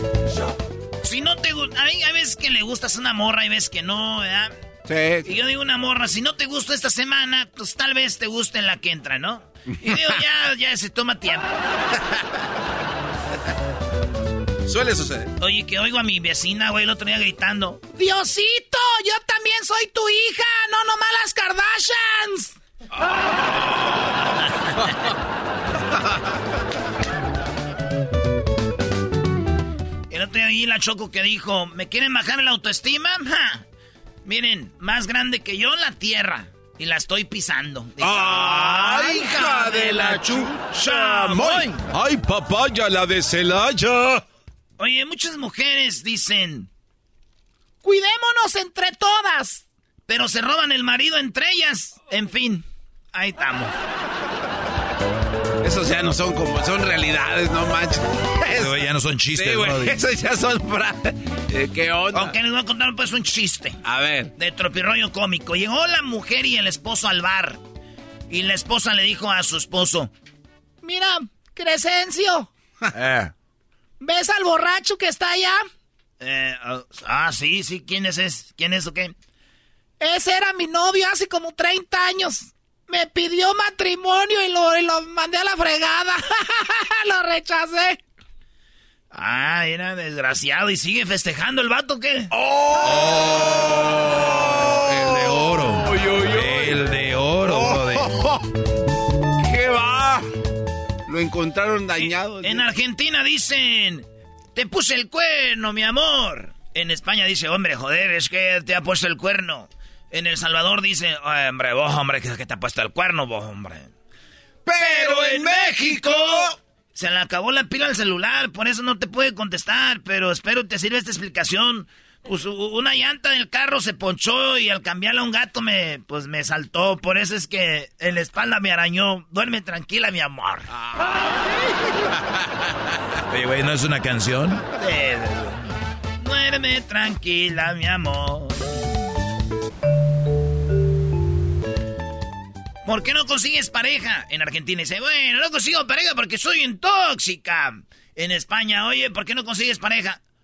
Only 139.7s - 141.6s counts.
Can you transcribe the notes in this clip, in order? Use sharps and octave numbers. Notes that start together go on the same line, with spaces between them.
D3 D5
D2 A4
D3 G4
F2